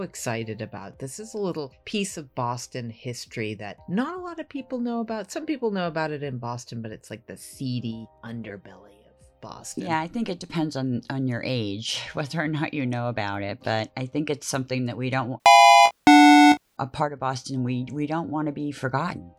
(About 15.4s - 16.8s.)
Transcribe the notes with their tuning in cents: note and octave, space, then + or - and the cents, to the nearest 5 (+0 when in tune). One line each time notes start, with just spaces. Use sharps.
F5 -25 G#5 -40 B5 +0
D4 +5 F#5 -10